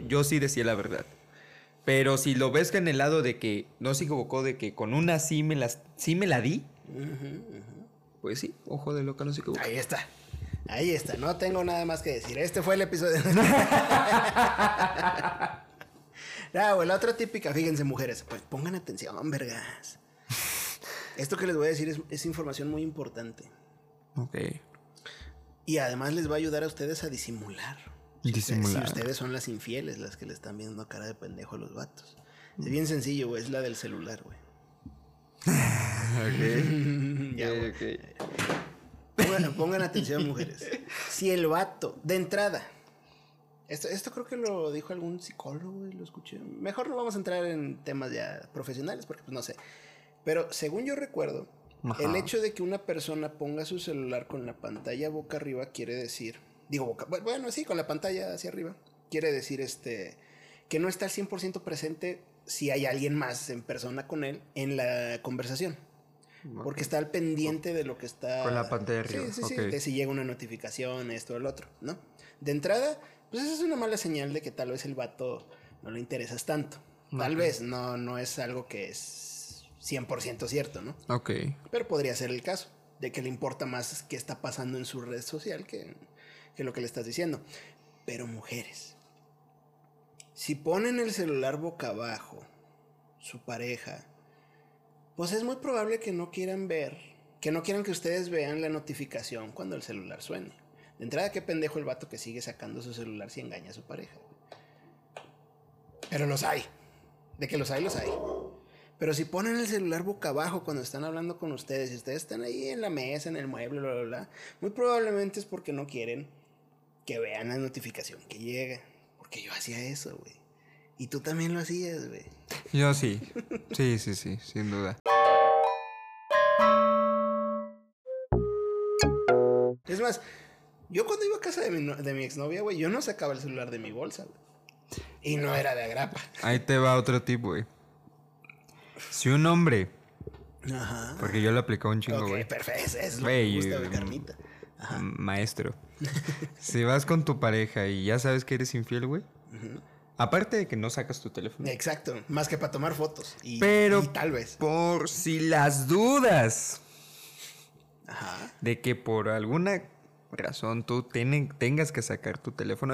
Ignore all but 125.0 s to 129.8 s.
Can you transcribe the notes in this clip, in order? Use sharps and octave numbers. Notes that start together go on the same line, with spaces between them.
A#4 D5 G5 B5 C#6 A6
A#4 C#5 D#5 G5
A5 B5
D5 D#5 C6 G#6 A#6
A3 D5 B5 C#6 E6 B6
C5
B1 G#4
D2 G#5 C#7
B2 F5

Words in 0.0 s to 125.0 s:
yo sí decía la verdad. Pero si lo ves que en el lado de que no se equivocó, de que con una sí me, las, sí me la di, pues sí, ojo de loca, no se equivocó. Ahí está. Ahí está. No tengo nada más que decir. Este fue el episodio. Ah, güey, la otra típica, fíjense, mujeres, pues pongan atención, vergas. Esto que les voy a decir es, es información muy importante. Ok. Y además les va a ayudar a ustedes a disimular. Disimular. Si ustedes son las infieles, las que le están viendo cara de pendejo a los vatos. Es bien sencillo, güey. Es la del celular, güey. Ok. Ya, güey. Pongan, pongan atención, mujeres. Si el vato, de entrada, esto, esto creo que lo dijo algún psicólogo y lo escuché. Mejor no vamos a entrar en temas ya profesionales porque pues no sé. Pero según yo recuerdo, Ajá. el hecho de que una persona ponga su celular con la pantalla boca arriba quiere decir, digo boca, bueno, sí, con la pantalla hacia arriba, quiere decir este que no está al 100% presente si hay alguien más en persona con él en la conversación. Porque está al pendiente de lo que está. Con la pantalla Sí, arriba, Sí, sí. De si llega una notificación, esto o el otro, ¿no? De entrada, pues esa es una mala señal de que tal vez el vato no le interesas tanto. Tal vez, no, no es algo que es 100% cierto, ¿no? Ok. Pero podría ser el caso, de que le importa más qué está pasando en su red social que, que lo que le estás diciendo. Pero mujeres, si ponen el celular boca abajo, su pareja, pues es muy probable que no quieran ver, que no quieran que ustedes vean la notificación cuando el celular suene. De entrada, qué pendejo el vato que sigue sacando su celular si engaña a su pareja. Pero los hay. De que los hay, los hay. Pero si ponen el celular boca abajo cuando están hablando con ustedes y ustedes están ahí en la mesa, en el mueble, bla, bla, bla, muy probablemente es porque no quieren que vean la notificación que llega. Porque yo hacía eso, güey. Y tú también lo hacías, güey. Yo sí. Sí, sí, sí, sin duda.